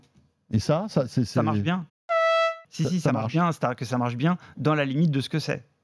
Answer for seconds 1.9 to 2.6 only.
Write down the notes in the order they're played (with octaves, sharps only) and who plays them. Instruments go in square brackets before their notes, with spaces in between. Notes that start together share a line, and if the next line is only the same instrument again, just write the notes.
[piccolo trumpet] E5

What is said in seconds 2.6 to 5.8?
Si, ça- si, ça ça, marche marche. bien. C'est-à-dire que ça marche bien dans la limite de ce que c'est.